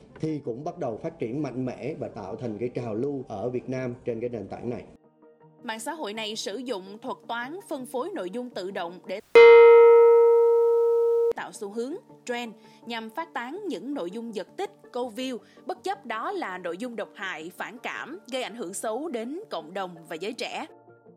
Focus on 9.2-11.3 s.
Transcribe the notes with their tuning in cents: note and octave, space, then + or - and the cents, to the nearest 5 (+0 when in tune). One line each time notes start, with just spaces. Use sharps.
A#4 +0